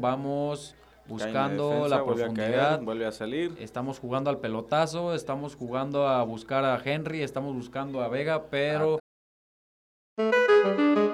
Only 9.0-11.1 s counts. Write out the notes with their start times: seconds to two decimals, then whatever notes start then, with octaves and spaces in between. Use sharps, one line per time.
10.18 A3
10.32 B4
10.48 G#4
10.64 G3
10.78 D4
10.96 G#3